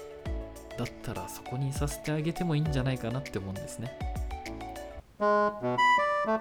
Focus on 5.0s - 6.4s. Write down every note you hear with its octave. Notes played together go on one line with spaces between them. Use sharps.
G#3
B2
B5
D5
A3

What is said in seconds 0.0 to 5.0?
だったらそこにいさせてあげてもいいんじゃないかなって思うんですね。